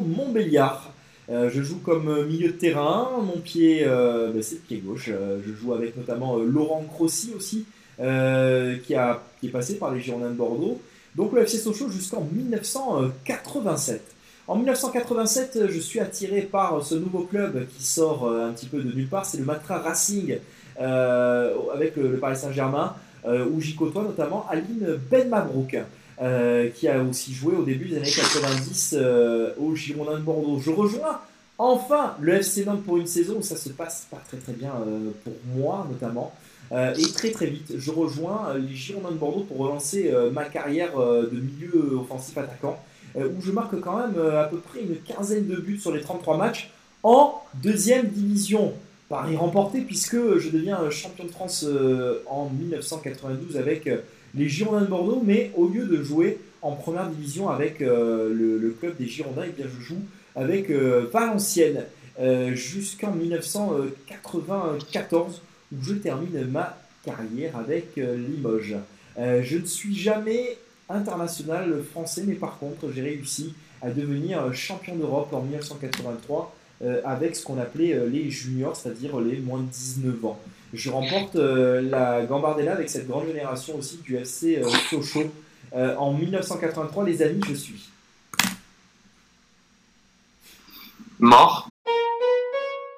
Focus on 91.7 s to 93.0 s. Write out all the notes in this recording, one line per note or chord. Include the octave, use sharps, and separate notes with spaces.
A#4
B4
C#5